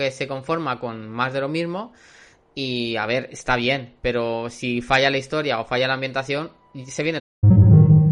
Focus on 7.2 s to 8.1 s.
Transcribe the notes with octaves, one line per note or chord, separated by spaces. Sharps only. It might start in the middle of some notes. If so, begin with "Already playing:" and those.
G#2
F#3
G2
A2
D#3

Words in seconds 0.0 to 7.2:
que se conforma con más de lo mismo y a ver, está bien, pero si falla la historia o falla la ambientación, se viene